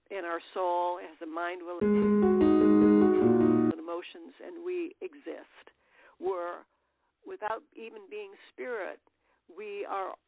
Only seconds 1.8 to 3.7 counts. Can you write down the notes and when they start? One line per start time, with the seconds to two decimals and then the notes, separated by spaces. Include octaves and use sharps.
1.81 G#3
2.02 G#3
2.22 F#4
2.41 D#4
2.61 G#3
2.81 G#3
3.01 F#4
3.21 A#2
3.41 D#4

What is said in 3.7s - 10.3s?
and emotions, and we exist. We're, without even being spirit, we are